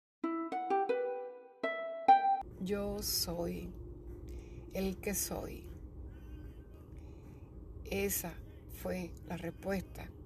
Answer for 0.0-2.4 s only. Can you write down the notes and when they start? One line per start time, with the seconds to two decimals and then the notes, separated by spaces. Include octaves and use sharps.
0.24 E4
0.52 F#5
0.70 G4
0.89 B4
1.63 E5
2.08 G5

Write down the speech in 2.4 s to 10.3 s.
yo soy el que soy. Esa fue la respuesta